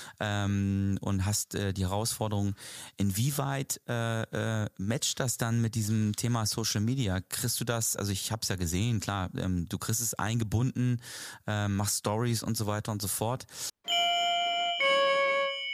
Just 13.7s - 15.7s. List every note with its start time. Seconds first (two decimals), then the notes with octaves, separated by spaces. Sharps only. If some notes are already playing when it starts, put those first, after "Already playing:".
13.88 F5 D7 F#7 G7
14.80 C#5 C#7 F#7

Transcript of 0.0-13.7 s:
ähm, und hast äh, die Herausforderungen. Inwieweit äh, äh, matcht das dann mit diesem Thema Social Media? Kriegst du das? Also ich habe es ja gesehen, klar, ähm, du kriegst es eingebunden, äh, machst Stories und so weiter und so fort.